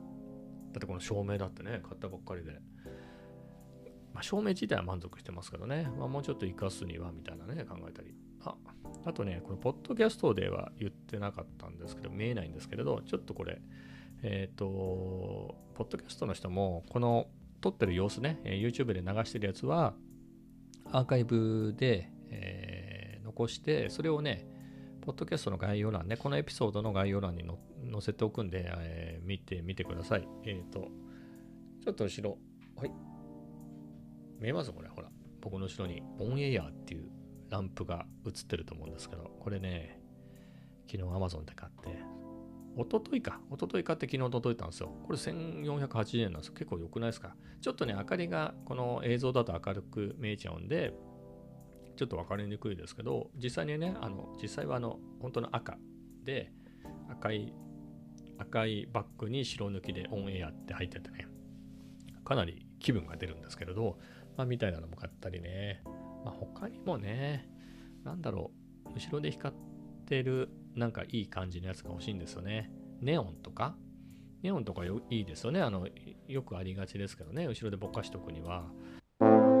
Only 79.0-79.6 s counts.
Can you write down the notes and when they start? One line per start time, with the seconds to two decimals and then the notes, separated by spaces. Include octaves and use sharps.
79.21 A2 C4